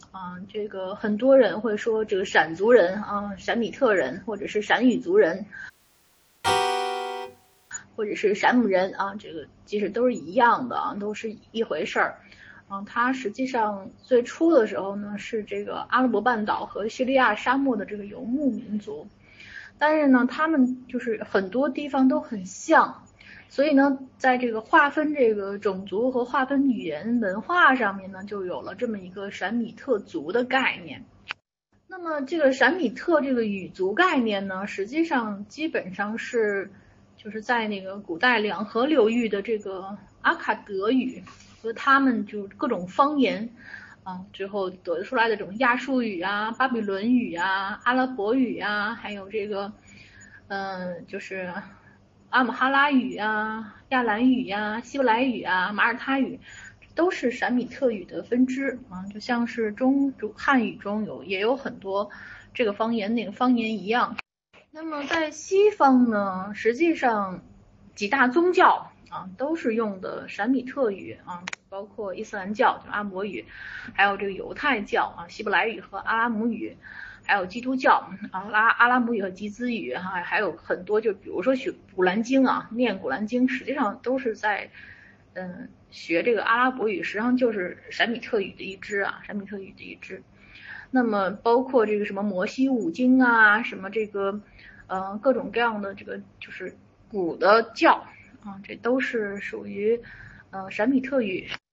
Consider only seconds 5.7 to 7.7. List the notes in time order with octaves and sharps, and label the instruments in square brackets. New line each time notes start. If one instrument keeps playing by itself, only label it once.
[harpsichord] B3 F#4 G4 A#4